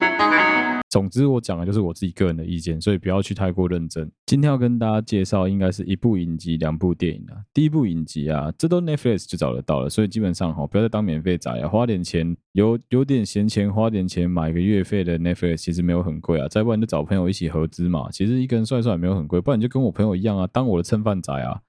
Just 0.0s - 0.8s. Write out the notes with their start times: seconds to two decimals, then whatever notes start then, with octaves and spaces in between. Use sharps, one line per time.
0.02 F#3 E4
0.19 G#3 D#4
0.31 E3
0.38 F#3 D#4
0.55 B3